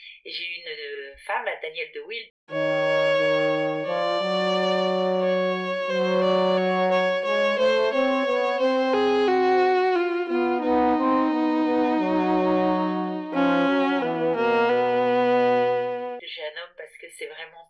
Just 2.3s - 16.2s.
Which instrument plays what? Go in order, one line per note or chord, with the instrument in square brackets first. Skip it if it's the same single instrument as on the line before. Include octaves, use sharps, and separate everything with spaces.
[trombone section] D#3 [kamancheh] C#5
[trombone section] D#3
[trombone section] F3 [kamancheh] D5
[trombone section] F#3
[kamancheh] C#5
[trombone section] F#3 [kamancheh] C5
[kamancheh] D5
C#5
C#5
[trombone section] G#3 [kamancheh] C#5
[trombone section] A3 [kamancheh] C5
[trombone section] C4 [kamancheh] C#5
[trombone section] B3
[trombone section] C4 [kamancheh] C5
[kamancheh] G#4
F#4
F4
[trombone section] B3 [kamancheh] F4
[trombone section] B3 [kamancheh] D#4
[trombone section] C4
B3
B3
F#3
[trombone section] F3 [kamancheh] C#4
[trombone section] F#3
[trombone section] E3 [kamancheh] B3
[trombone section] B2 [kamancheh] A#3
[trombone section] B2 [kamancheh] B3